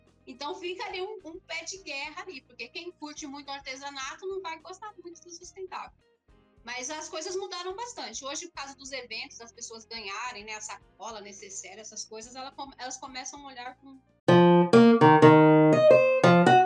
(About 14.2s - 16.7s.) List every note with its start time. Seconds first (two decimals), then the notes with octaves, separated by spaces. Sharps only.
14.28 F3
14.73 A#3
15.01 D#3
15.22 D#3
15.73 D#5
15.90 C5
16.23 F3
16.46 F#4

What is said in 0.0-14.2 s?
Então fica ali um, um pé de guerra ali, porque quem curte muito artesanato não vai gostar muito do sustentável. Mas as coisas mudaram bastante. Hoje, por causa dos eventos, as pessoas ganharem, né, a sacola necessária, essas coisas, ela, elas começam a olhar com,